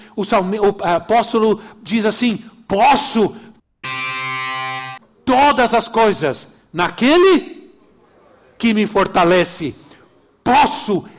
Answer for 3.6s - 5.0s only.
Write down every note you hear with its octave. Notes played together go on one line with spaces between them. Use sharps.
G4 C5